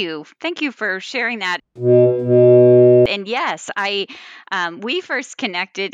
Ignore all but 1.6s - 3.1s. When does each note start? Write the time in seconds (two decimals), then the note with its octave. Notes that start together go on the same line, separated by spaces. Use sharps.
1.78 B2
2.22 B2